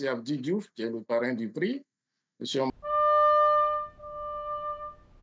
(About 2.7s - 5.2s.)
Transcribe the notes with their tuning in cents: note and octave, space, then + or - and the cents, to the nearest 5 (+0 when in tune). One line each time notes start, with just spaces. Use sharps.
D5 +35
D5 +20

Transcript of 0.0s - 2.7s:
Abdou Diouf, qui est le parrain du prix, M.